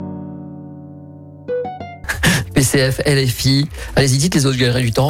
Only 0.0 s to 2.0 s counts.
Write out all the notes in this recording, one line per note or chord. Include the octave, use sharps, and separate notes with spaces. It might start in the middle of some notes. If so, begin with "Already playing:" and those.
Already playing: F#2 D3 F#3 A#3
B4
F#5
F5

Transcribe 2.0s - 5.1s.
PCF, LFI. Allez-y, dites les autres galeries du temps.